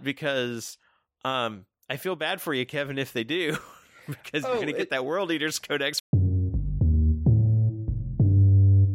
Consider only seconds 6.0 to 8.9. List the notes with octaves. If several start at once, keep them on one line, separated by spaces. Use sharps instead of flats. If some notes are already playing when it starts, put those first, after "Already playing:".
F#2
G1
D#2
A2
F1
G2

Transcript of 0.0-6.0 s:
because um I feel bad for you Kevin if they do because you're Oh, going to get that World Eaters codex